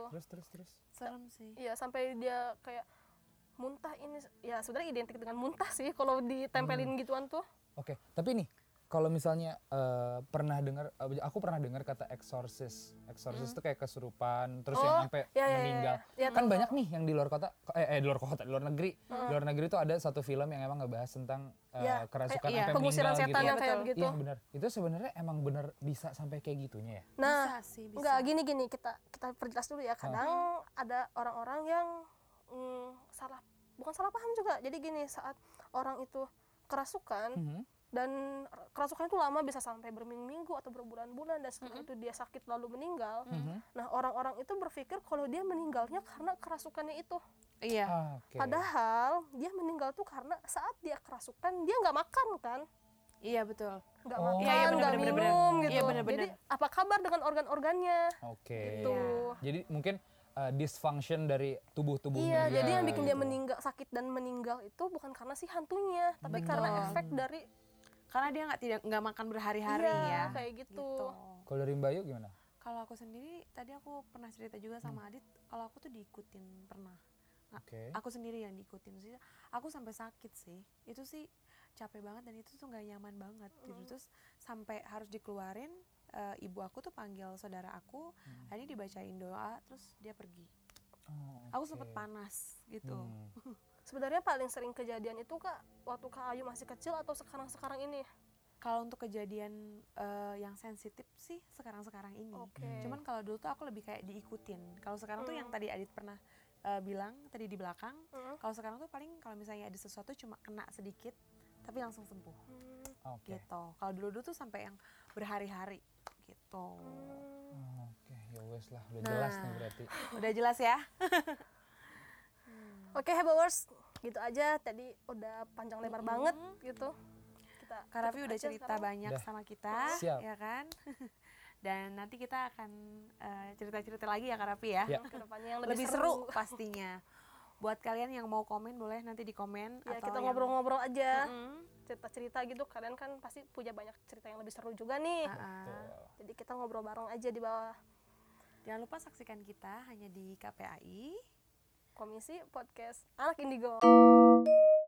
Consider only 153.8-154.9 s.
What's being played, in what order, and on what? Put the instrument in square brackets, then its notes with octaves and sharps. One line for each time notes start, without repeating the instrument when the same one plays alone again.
[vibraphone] A#3 E4 B4 F5 D6
D#5